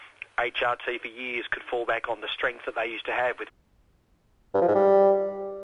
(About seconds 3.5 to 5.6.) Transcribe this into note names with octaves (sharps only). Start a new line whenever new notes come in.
G2
F3
G#2
G3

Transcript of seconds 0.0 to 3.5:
HRT for years could fall back on the strength that they used to have with